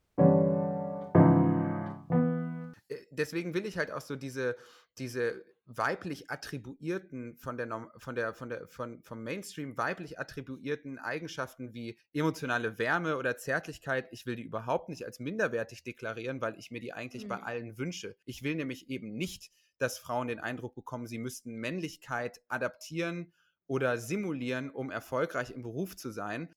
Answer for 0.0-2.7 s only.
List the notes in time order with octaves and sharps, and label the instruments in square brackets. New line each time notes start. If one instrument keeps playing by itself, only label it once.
[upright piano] G2 D3 E3 G3 C#4
G#2 C#3 E3 F3 D#4 E4
E3 B3